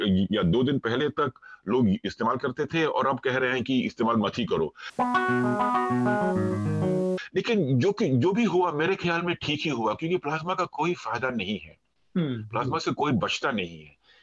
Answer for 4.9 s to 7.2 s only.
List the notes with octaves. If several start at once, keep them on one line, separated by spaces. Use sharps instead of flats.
B3
F#4
B2
G#3
B3
F#4
B2
G#3
F#3
G#2
G#2
D#3
F#3